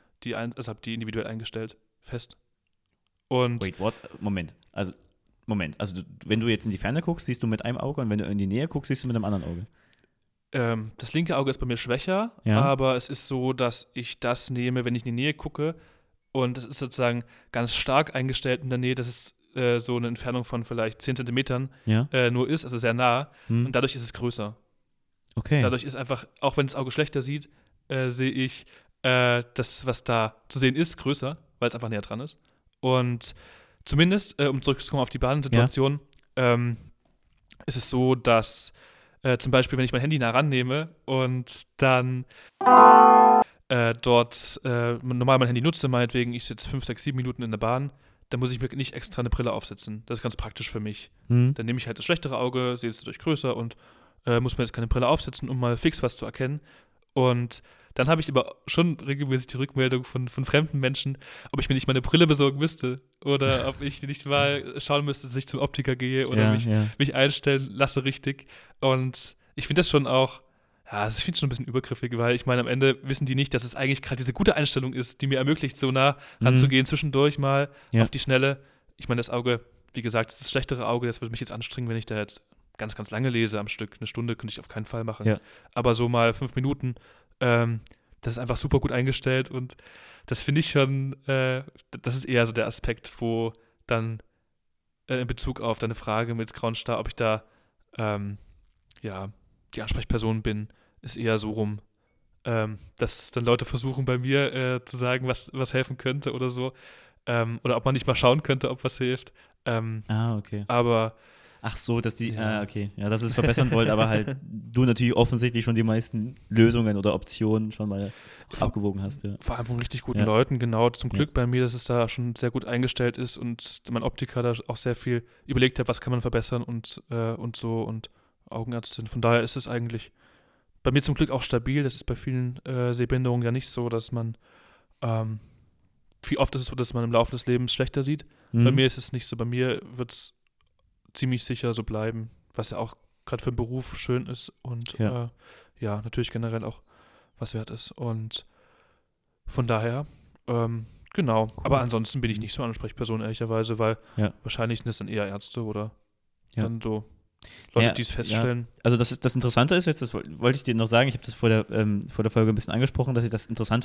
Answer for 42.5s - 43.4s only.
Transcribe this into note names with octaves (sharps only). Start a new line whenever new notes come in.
G4
B3
F4
A3